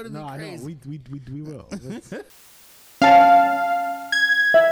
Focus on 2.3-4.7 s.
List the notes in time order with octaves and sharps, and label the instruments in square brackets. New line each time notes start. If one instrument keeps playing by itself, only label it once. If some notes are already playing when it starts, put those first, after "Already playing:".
[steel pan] C#4 A5 [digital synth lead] F5
[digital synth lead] G#6
[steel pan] E5